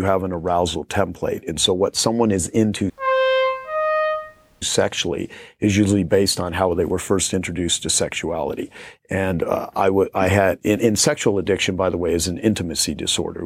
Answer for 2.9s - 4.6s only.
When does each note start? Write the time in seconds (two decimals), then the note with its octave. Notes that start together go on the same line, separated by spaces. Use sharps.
3.00 C5
3.67 D#5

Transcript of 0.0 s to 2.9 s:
have an arousal template. And so what someone is into